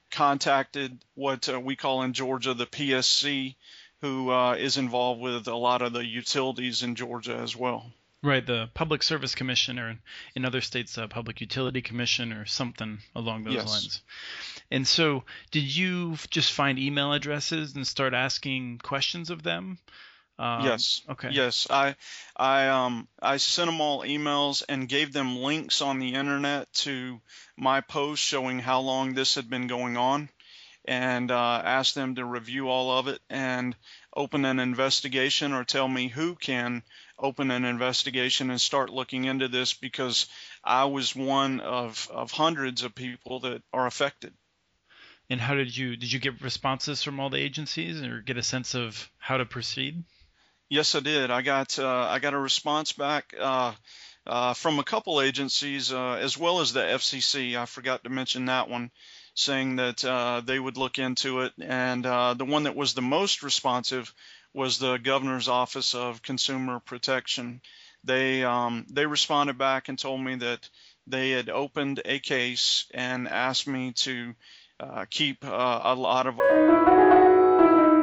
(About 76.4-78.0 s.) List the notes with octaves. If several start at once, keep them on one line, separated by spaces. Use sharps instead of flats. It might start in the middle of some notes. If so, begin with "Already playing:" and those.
Already playing: B4 C#5
D#4
E4
F#4
G#4
F#4
E4
E4
D#4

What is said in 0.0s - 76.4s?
contacted what uh, we call in Georgia the PSC, who uh, is involved with a lot of the utilities in Georgia as well. Right, the Public Service Commission, or in other states, the Public Utility Commission, or something along those yes. lines. And so, did you just find email addresses and start asking questions of them? Um, yes. Okay. Yes, I, I, um, I sent them all emails and gave them links on the internet to my post showing how long this had been going on, and uh, asked them to review all of it and open an investigation or tell me who can open an investigation and start looking into this because I was one of, of hundreds of people that are affected. And how did you did you get responses from all the agencies or get a sense of how to proceed? Yes, I did. I got uh, I got a response back uh, uh, from a couple agencies uh, as well as the FCC. I forgot to mention that one, saying that uh, they would look into it. And uh, the one that was the most responsive was the governor's office of consumer protection they um, they responded back and told me that they had opened a case and asked me to uh, keep uh, a lot of